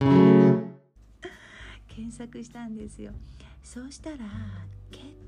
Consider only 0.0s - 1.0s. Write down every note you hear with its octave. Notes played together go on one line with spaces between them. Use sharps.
C#3 F#3 A3 E4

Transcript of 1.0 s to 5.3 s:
検索したんですよ。そうしたら結